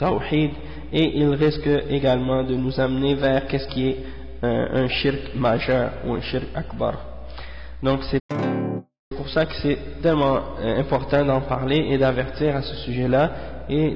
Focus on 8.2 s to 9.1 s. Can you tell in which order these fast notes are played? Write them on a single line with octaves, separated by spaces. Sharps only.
D3 A2 F#3 C4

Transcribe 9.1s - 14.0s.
pour ça que c'est tellement euh, important d'en parler et d'avertir à ce sujet-là et